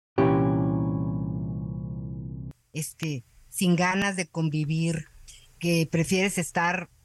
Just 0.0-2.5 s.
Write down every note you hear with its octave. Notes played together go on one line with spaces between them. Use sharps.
C2 A#2 E3 C#4 G4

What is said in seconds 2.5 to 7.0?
este sin ganas de convivir, que prefieres estar